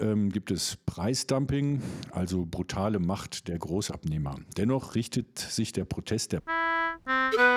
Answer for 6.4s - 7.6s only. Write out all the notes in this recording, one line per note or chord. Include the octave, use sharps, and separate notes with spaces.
E4
C4
A4
B3 B4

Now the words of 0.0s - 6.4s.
ähm, gibt es Preisdumping, also brutale Macht der Großabnehmer. Dennoch richtet sich der Protest der